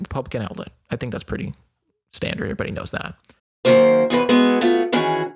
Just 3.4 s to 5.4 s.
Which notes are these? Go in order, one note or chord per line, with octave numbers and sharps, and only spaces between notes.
F#2 D#3 F3 F#3 A#3 C5
E2 C3 E3 B4
G#3 B3 E4 F#4
A3 B3 F4 F#4
D#3 E3 C#4 F#4 G#4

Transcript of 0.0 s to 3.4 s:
Republican outlet. I think that's pretty standard. Everybody knows that.